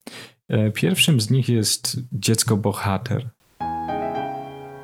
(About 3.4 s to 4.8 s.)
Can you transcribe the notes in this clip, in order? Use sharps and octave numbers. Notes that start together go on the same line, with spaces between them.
E2 G#5
C#3 G#3 D#4 G5
E5
C#3 G5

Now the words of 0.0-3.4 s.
E, pierwszym z nich jest dziecko bohater.